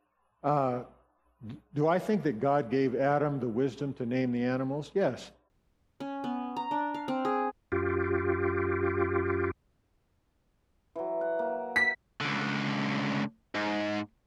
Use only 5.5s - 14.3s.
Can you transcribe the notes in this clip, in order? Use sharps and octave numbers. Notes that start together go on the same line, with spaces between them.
C#4
B3
A#5
D4
F5
C4
G#4
F#2 F4 G4
E3 F#3
F#5
A#3
B6
C#2 D3
G#2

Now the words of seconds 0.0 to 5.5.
uh, do i think that god gave adam the wisdom to name the animals yes